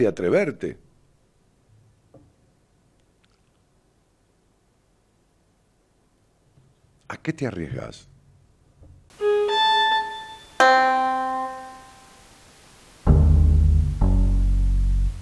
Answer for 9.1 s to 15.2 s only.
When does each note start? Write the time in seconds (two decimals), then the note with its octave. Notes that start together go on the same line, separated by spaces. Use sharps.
9.20 G#4
9.50 A5
10.60 C4
13.07 G1 D#2 D3
14.01 F#1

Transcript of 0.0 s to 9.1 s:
de atreverte. ¿A qué te arriesgas?